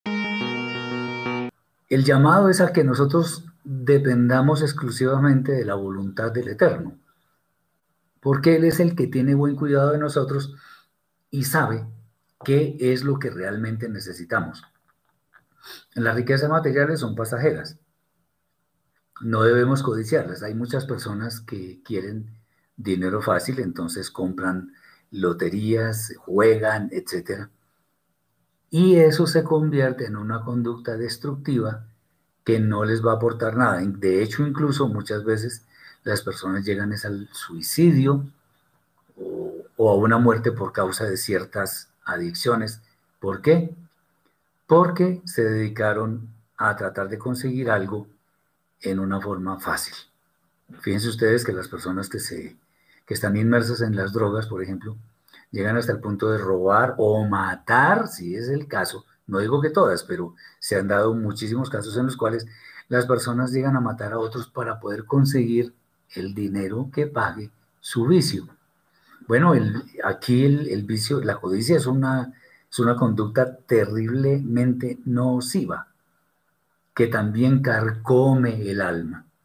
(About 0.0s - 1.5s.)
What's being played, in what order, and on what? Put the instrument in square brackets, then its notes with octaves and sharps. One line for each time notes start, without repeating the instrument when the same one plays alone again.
[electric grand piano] G#3 [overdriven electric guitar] A#4
[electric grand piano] G#3
B2
B2
B2
B2
B2
B2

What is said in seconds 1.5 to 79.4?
el llamado es a que nosotros dependamos exclusivamente de la voluntad del Eterno, porque Él es el que tiene buen cuidado de nosotros y sabe qué es lo que realmente necesitamos. Las riquezas materiales son pasajeras, no debemos codiciarlas. Hay muchas personas que quieren dinero fácil, entonces compran loterías, juegan, etc. Y eso se convierte en una conducta destructiva que no les va a aportar nada. De hecho, incluso muchas veces las personas llegan al suicidio o a una muerte por causa de ciertas adicciones. ¿Por qué? Porque se dedicaron a tratar de conseguir algo en una forma fácil. Fíjense ustedes que las personas que se que están inmersas en las drogas, por ejemplo, llegan hasta el punto de robar o matar, si es el caso. No digo que todas, pero se han dado muchísimos casos en los cuales las personas llegan a matar a otros para poder conseguir el dinero que pague su vicio. Bueno, aquí el, vicio, la codicia es una, es una conducta terriblemente nociva, que también carcome el alma,